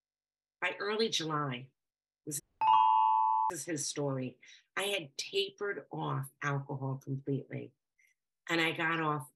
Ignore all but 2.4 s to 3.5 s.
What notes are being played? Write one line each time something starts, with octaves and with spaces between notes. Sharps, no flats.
A5
B5
C#6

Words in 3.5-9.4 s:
is his story. I had tapered off alcohol completely. And I got off